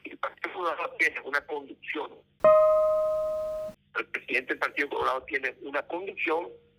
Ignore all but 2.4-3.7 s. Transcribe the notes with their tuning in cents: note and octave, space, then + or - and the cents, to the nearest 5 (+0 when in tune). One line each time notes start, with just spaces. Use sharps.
D#5 +0 C6 +0 D#6 +20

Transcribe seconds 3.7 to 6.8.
el presidente del Partido Colorado tiene una conducción,